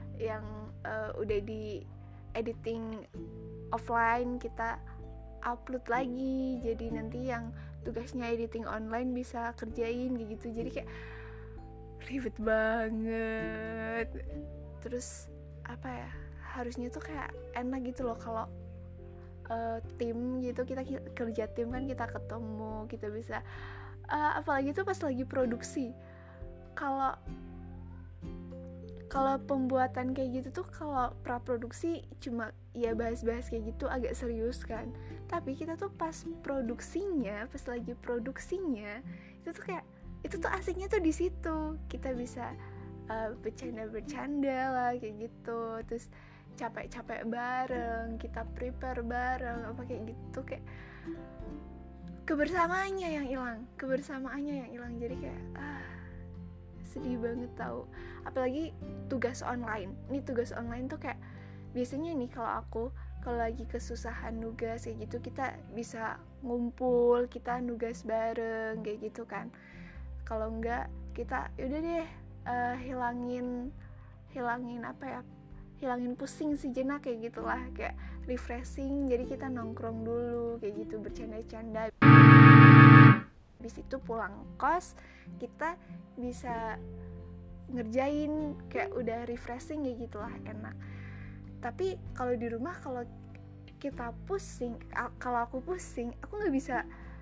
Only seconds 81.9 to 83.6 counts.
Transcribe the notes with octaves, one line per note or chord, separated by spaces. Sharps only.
A#2 C#3 G3 A3 C#4 D#4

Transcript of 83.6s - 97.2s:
Habis itu pulang kos kita bisa ngerjain kayak udah refreshing kayak gitulah enak. Tapi kalau di rumah kalau kita pusing kalau aku pusing aku nggak bisa